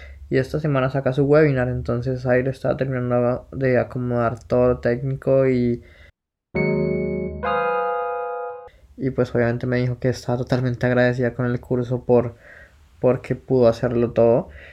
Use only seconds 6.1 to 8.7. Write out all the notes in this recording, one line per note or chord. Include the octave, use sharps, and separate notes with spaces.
D#2 F#3 G#3 C#7
B4 C5 F5 G#5 D#6 F6